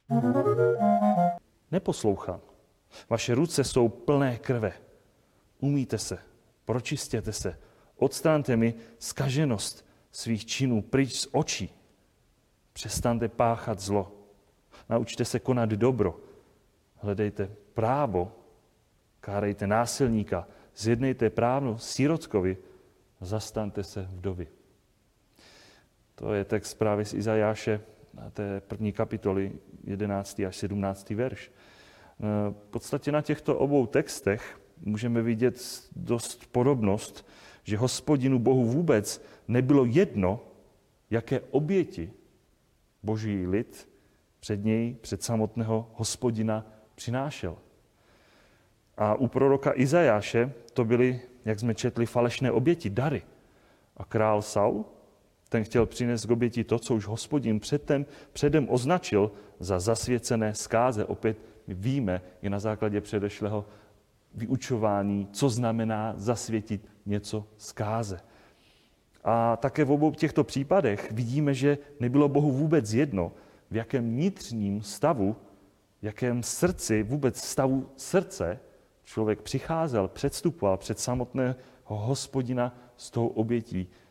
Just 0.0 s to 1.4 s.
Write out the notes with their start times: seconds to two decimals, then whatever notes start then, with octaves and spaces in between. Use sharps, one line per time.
0.10 C#3 A#3
0.21 A#2 B3
0.33 B2 C#4
0.44 A#2 G#4
0.55 B2 A#4
0.78 G#3 F5
1.00 G#3 F#5
1.16 F3 F5